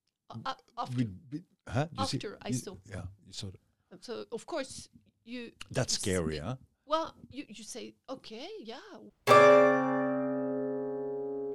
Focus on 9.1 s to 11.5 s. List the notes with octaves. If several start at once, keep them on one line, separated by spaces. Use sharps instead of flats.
C#3 C4 D5